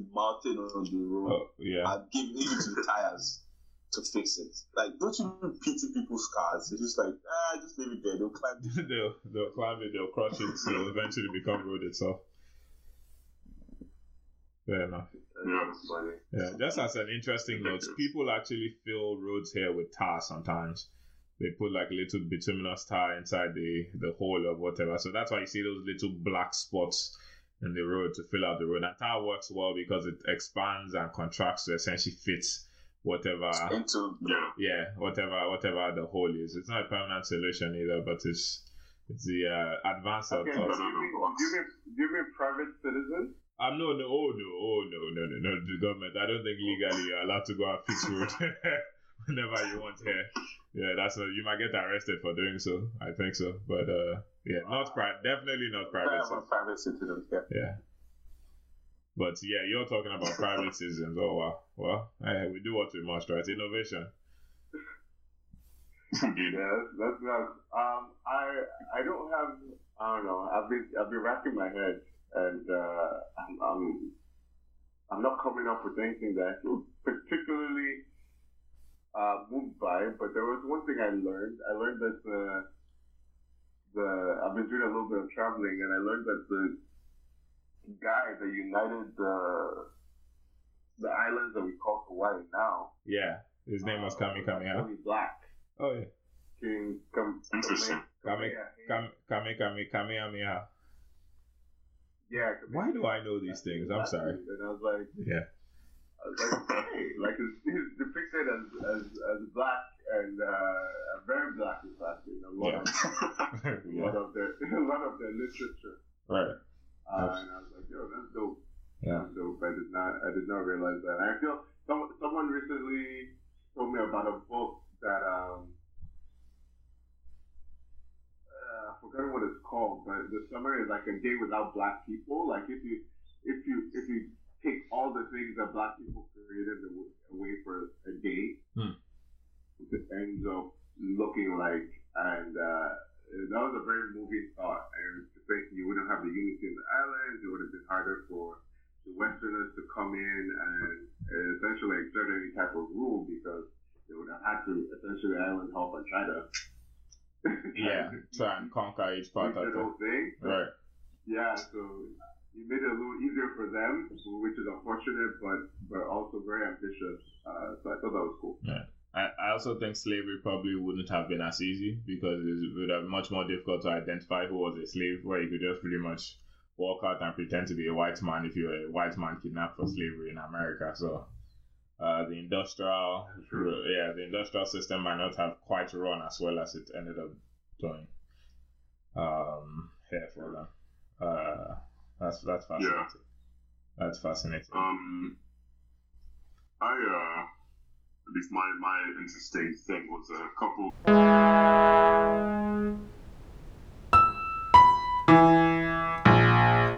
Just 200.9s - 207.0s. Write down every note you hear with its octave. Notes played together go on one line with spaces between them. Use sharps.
E3 G#3
E6
B5
E3
A#1